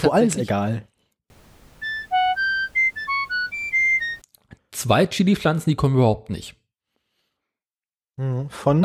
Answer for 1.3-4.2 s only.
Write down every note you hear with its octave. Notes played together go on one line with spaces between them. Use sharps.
A6
F#5
G6
C7
A6
C#6
F#6
D7
C7
A#6